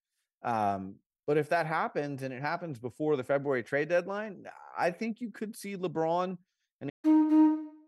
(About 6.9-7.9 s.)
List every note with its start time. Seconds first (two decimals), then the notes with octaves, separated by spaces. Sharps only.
7.04 D#4
7.29 D#4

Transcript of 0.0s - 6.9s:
Um, but if that happens and it happens before the february trade deadline i think you could see lebron and